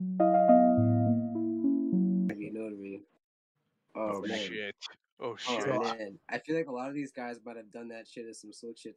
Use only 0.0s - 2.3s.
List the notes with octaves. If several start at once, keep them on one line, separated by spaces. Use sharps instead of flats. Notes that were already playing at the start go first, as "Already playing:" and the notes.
Already playing: F#3
E4 D#5 F5
D#5 F5
B3 D#5 F5
A2
A#3
E4
C#4
F#3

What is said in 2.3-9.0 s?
to be a notary. Oh, Oh man. shit. Oh Oh shit. So I- man. I feel like a lot of these guys might have done that shit as some slick shit